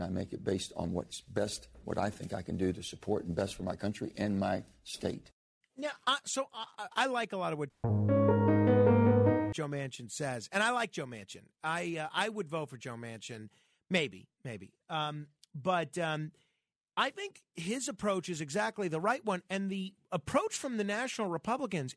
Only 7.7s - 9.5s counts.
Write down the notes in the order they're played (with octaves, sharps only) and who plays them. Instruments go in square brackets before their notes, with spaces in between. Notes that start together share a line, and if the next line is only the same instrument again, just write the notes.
[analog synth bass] A#2
G#2
[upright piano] C#4
A#4
D#4
B3
A#3
B3
D#4